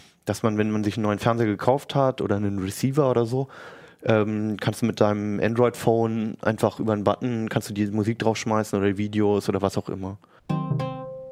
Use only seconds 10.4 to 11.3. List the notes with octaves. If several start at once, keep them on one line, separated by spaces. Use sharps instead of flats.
D#3 F#3 C4
C3 D#3
C4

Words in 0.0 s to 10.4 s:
dass man, wenn man sich einen neuen Fernseher gekauft hat oder einen Receiver oder so, ähm, kannst du mit deinem Android-Phone einfach über einen Button, kannst du die Musik draufschmeißen oder Videos oder was auch immer.